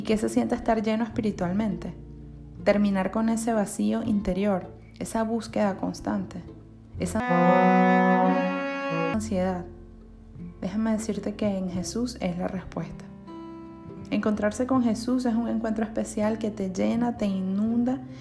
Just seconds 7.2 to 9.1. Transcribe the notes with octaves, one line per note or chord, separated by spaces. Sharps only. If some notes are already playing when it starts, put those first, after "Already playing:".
Already playing: B3
F3
F#3
C#4
E3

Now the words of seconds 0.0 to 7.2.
qué se siente estar lleno espiritualmente? Terminar con ese vacío interior, esa búsqueda constante, esa